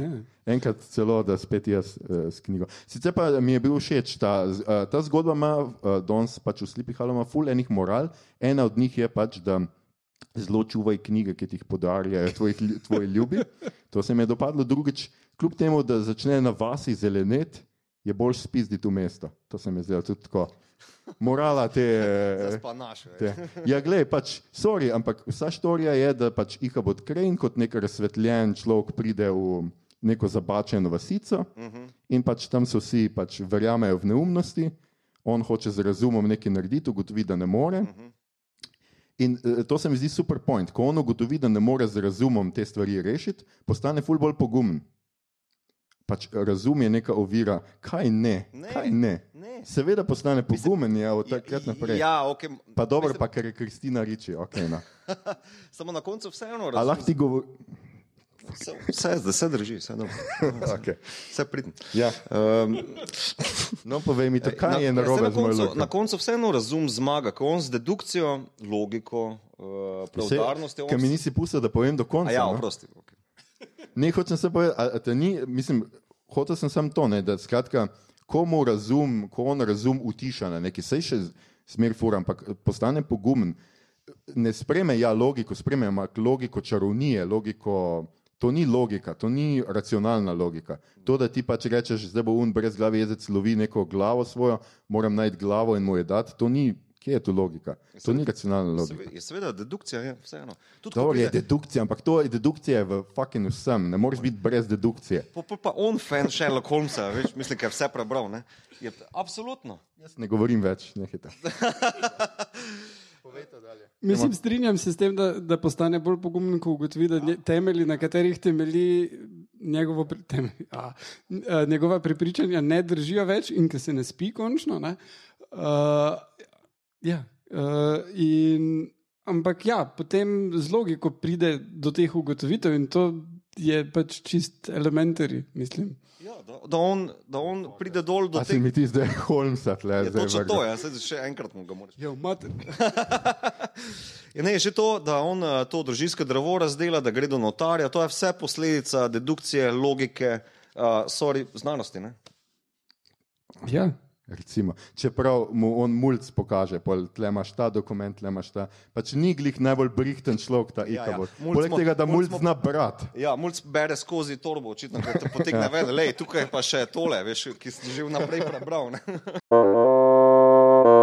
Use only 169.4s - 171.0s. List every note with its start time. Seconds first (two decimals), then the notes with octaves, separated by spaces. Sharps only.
169.51 A#2
169.63 G2
169.74 A#2
169.85 C3
170.85 A#2